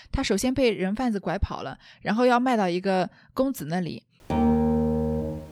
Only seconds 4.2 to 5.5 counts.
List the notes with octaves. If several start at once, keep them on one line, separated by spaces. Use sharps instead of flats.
D#2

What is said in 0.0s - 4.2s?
她首先被人贩子拐跑了，然后要卖到一个公子那里。